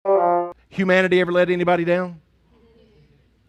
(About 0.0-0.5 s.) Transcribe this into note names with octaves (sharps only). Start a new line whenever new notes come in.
G3
F3